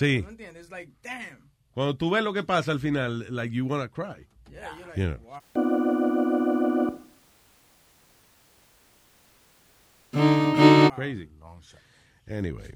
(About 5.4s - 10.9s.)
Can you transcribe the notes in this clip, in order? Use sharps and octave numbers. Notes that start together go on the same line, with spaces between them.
B3 C4 D#4 F4 D5 F#5
D3 D#4
D3 D#4 F#4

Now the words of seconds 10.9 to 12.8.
it's crazy. Anyway.